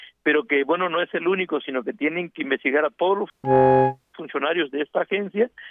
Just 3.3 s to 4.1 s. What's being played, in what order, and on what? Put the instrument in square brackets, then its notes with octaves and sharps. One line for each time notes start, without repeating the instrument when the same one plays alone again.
[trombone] C3 [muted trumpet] G#5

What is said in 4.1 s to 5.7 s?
funcionarios de esta agencia